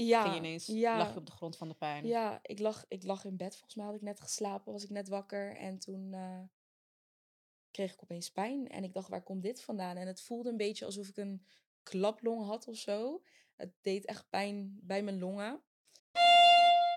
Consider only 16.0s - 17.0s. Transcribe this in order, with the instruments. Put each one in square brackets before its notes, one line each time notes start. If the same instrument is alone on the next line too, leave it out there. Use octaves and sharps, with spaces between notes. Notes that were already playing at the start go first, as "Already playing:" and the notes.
[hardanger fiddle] F5